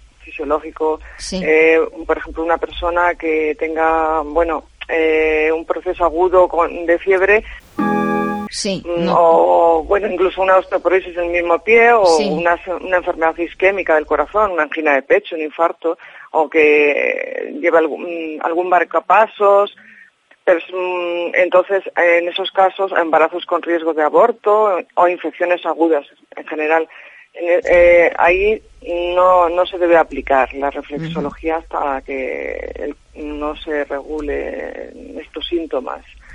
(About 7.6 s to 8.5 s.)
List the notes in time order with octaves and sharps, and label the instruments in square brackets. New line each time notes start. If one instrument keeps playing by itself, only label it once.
[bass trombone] E2 [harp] G#3 [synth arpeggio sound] D4 [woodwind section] G#5 D6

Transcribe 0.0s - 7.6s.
fisiológico eh, por ejemplo una persona que tenga bueno eh, un proceso agudo con, de fiebre